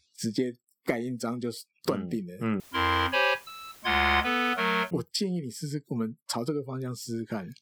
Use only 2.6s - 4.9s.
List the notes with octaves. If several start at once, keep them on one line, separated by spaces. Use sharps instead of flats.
F2 E4 A#4 C6
G4 C5 C#5 G#5 B5
E6
D2 G#3 F4 F#5 C6 G#6
B3 A4 B4
F#3 A3 A#4